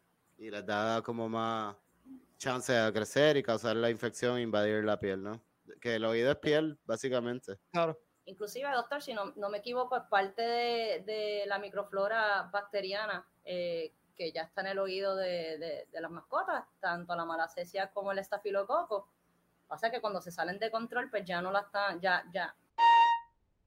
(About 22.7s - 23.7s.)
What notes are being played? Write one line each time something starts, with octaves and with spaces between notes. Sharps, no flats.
A#5